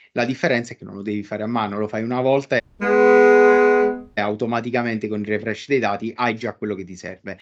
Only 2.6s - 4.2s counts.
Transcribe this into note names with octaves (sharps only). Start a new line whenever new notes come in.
G#3 B3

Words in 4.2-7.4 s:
automaticamente con il refresh dei dati hai già quello che ti serve.